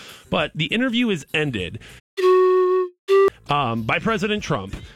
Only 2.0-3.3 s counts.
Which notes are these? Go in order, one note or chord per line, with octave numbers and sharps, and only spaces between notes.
G4
F#4
G4